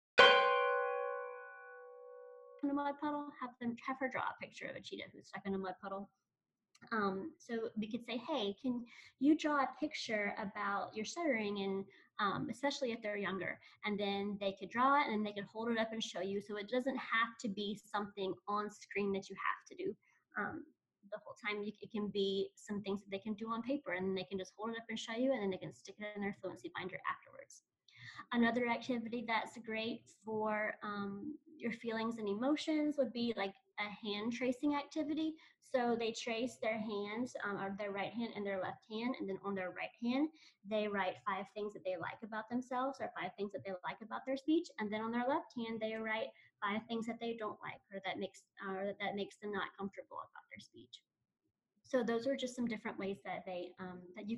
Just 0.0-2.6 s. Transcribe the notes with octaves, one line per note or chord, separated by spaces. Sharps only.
B4 C#5 G5 C6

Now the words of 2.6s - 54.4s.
in a mud puddle have them have her draw a picture of a cheetah who's stuck in a mud puddle um, so we could say, hey, can you draw a picture about your stuttering and um, especially if they're younger. And then they could draw it and they could hold it up and show you. So it doesn't have to be something on screen that you have to do. Um, the whole time it can be some things that they can do on paper and they can just hold it up and show you and then they can stick it in their fluency binder afterwards. Another activity that's great for um, your feelings and emotions would be like a hand tracing activity. So they trace their hands, um, or their right hand and their left hand, and then on their right hand, they write five things that they like about themselves or five things that they like about their speech. And then on their left hand, they write five things that they don't like or that makes or that makes them not comfortable about their speech. So those are just some different ways that they um, that you